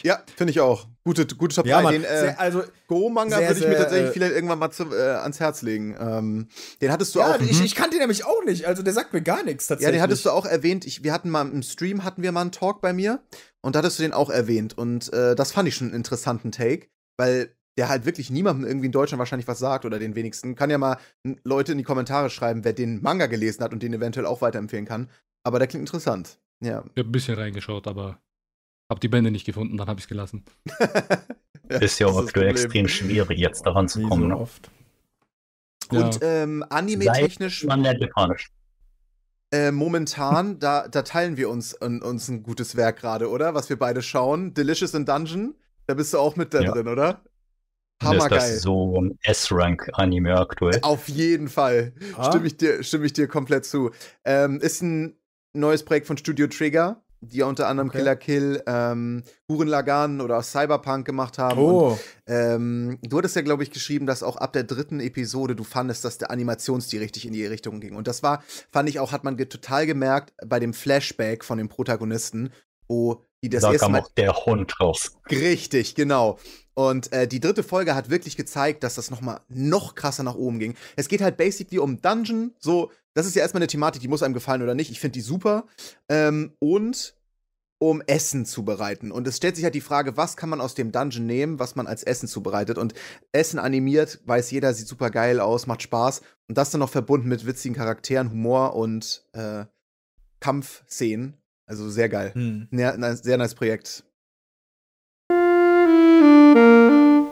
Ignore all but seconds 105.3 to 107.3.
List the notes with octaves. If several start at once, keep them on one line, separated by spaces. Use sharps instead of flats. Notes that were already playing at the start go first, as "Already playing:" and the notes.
Already playing: F4
E4
D4
A#3
D4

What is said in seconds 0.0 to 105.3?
Ja, finde ich auch. Gute, gute Top ja, 3. Den, äh, also, Go-Manga würde ich mir tatsächlich äh, vielleicht irgendwann mal zu, äh, ans Herz legen. Ähm, den hattest du ja, auch. Ich, mhm. ich kannte den nämlich auch nicht. Also, der sagt mir gar nichts tatsächlich. Ja, den hattest du auch erwähnt. Ich, wir hatten mal im Stream hatten wir mal einen Talk bei mir und da hattest du den auch erwähnt. Und äh, das fand ich schon einen interessanten Take, weil der halt wirklich niemandem irgendwie in Deutschland wahrscheinlich was sagt oder den wenigsten. Kann ja mal Leute in die Kommentare schreiben, wer den Manga gelesen hat und den eventuell auch weiterempfehlen kann. Aber der klingt interessant. Ja. Ich habe ein bisschen reingeschaut, aber hab die Bände nicht gefunden, dann habe ich es gelassen. ja, ist ja auch aktuell extrem schwierig, jetzt daran zu kommen. So ne? oft. Und ja. ähm, anime-technisch. Man lernt Japanisch. Äh, momentan, da, da teilen wir uns, uns ein gutes Werk gerade, oder? Was wir beide schauen. Delicious in Dungeon. Da bist du auch mit da ja. drin, oder? Hammergeil. Ist das so ein S-Rank-Anime aktuell? Auf jeden Fall. Ah? Stimme, ich dir, stimme ich dir komplett zu. Ähm, ist ein neues Projekt von Studio Trigger, die ja unter anderem okay. Killer Kill, ähm, Huren Lagan oder Cyberpunk gemacht haben. Oh. Und, ähm, du hattest ja, glaube ich, geschrieben, dass auch ab der dritten Episode du fandest, dass der Animationsstil richtig in die Richtung ging. Und das war, fand ich auch, hat man total gemerkt bei dem Flashback von dem Protagonisten, wo die das da erste kam Mal auch der Hund raus. Richtig, genau. Und äh, die dritte Folge hat wirklich gezeigt, dass das noch mal noch krasser nach oben ging. Es geht halt basically um Dungeon. So, das ist ja erstmal eine Thematik, die muss einem gefallen oder nicht. Ich finde die super. Ähm, und um Essen zu bereiten. Und es stellt sich halt die Frage, was kann man aus dem Dungeon nehmen, was man als Essen zubereitet. Und Essen animiert, weiß jeder, sieht super geil aus, macht Spaß. Und das dann noch verbunden mit witzigen Charakteren, Humor und äh, Kampfszenen also sehr geil. Hm. Ja, sehr nice Projekt.